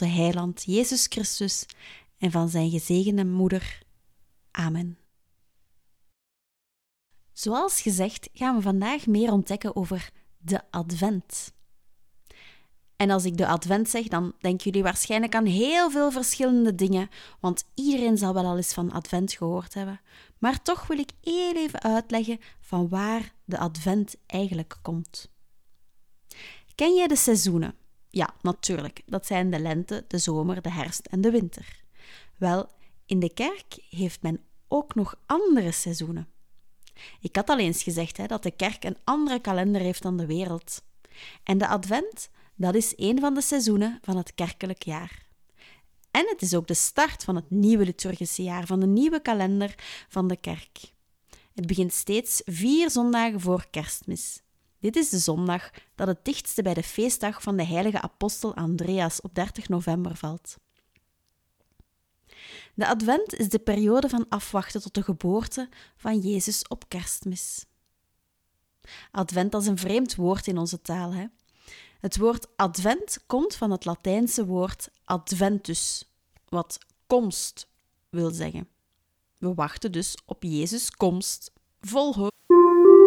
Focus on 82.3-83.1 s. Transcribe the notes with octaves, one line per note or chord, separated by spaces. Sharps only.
F4
G4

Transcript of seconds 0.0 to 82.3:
Heiland Jezus Christus en van zijn gezegende moeder. Amen. Zoals gezegd gaan we vandaag meer ontdekken over de Advent. En als ik de Advent zeg, dan denken jullie waarschijnlijk aan heel veel verschillende dingen, want iedereen zal wel al eens van Advent gehoord hebben. Maar toch wil ik heel even uitleggen van waar de Advent eigenlijk komt. Ken jij de seizoenen? Ja, natuurlijk. Dat zijn de lente, de zomer, de herfst en de winter. Wel, in de kerk heeft men ook nog andere seizoenen. Ik had al eens gezegd hè, dat de kerk een andere kalender heeft dan de wereld. En de Advent, dat is een van de seizoenen van het kerkelijk jaar. En het is ook de start van het nieuwe liturgische jaar, van de nieuwe kalender van de kerk. Het begint steeds vier zondagen voor kerstmis. Dit is de zondag dat het dichtste bij de feestdag van de heilige apostel Andreas op 30 november valt. De Advent is de periode van afwachten tot de geboorte van Jezus op kerstmis. Advent is een vreemd woord in onze taal. Hè? Het woord advent komt van het Latijnse woord adventus, wat komst wil zeggen. We wachten dus op Jezus' komst, vol